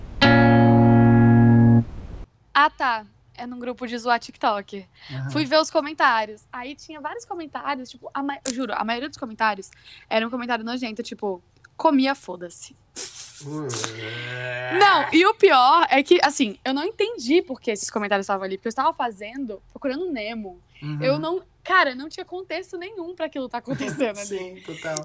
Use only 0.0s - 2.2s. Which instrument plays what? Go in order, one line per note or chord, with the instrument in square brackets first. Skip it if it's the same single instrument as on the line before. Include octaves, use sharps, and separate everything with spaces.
[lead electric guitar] A#2 C#4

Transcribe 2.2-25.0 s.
Ah, tá. É num grupo de zoar TikTok. Aham. Fui ver os comentários. Aí tinha vários comentários, tipo, a ma- eu juro, a maioria dos comentários era um comentário nojento, tipo, comia, foda-se. Não, e o pior é que, assim, eu não entendi por que esses comentários estavam ali, porque eu estava fazendo, procurando Nemo. Uhum. Eu não. Cara, não tinha contexto nenhum pra aquilo tá acontecendo ali. Sim, total.